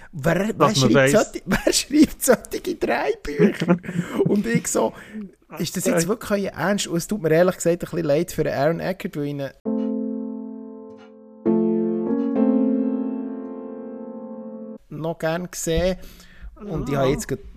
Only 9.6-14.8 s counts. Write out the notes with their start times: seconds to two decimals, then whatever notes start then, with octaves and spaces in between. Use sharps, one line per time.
9.65 A3 C4
11.46 F3 A3
12.06 A#3 C#4
12.36 A3 C4